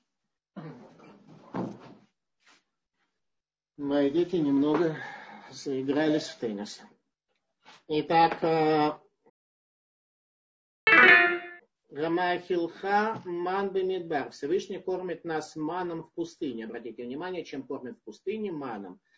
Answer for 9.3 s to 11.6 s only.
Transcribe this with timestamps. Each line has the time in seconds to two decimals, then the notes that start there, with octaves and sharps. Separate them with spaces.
10.87 A4
10.92 E4
10.98 B3
11.03 F#4
11.08 F4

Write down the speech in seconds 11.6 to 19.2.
Рамахилха ман бемидбар. Всевышний кормит нас маном в пустыне. Обратите внимание, чем кормит в пустыне маном.